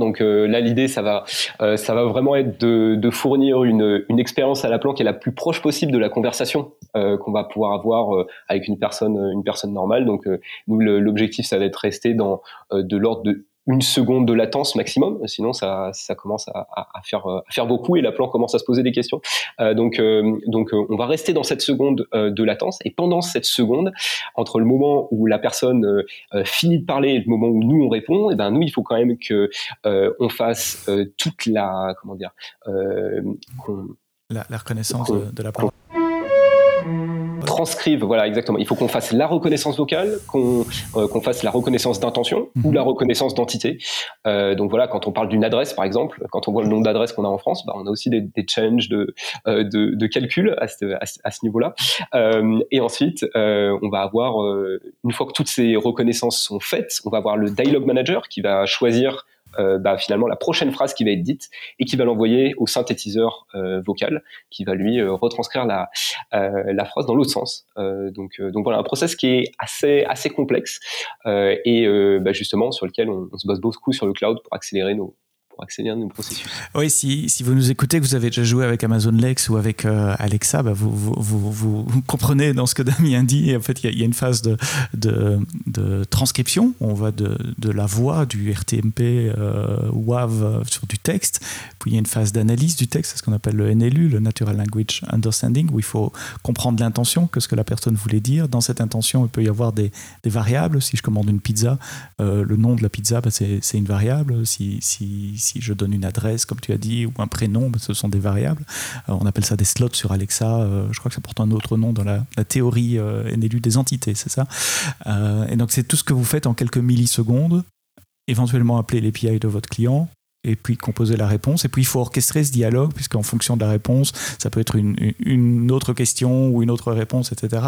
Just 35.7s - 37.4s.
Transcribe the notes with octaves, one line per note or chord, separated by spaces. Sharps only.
E4
C#5
E3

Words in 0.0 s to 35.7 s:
Donc euh, là, l'idée, ça va, euh, ça va vraiment être de, de fournir une, une expérience à l'appelant qui est la plus proche possible de la conversation euh, qu'on va pouvoir avoir euh, avec une personne, une personne normale. Donc nous, l'objectif, ça va être rester dans de l'ordre de une seconde de latence maximum, sinon ça, ça commence à, à, faire, à faire beaucoup et l'appelant commence à se poser des questions. Euh, donc, euh, donc euh, on va rester dans cette seconde euh, de latence et pendant cette seconde, entre le moment où la personne euh, finit de parler et le moment où nous on répond, et eh ben nous il faut quand même que on fasse toute la comment dire la, la, reconnaissance de la parole.